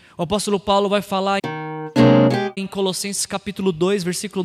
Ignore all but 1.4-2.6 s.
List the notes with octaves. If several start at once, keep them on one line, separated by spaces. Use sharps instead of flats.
D#3
C3 F#3 G#3 A#3 C#4 D4
G#3 F#4 G4